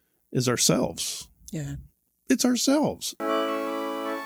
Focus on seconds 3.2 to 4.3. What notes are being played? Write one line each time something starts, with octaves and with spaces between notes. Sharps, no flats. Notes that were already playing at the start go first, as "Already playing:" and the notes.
Already playing: A3 C#4 E4
D6 F#6
C#6 E6
B5 D6
A5 C#6